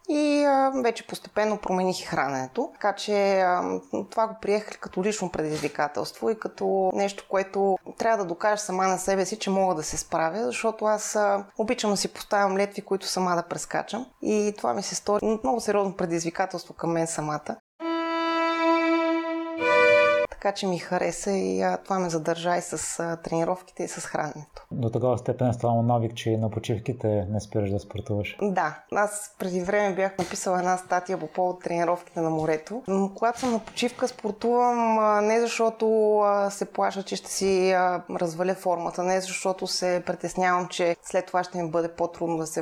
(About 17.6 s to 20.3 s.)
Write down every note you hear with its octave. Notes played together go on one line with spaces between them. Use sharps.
E4
B4 D5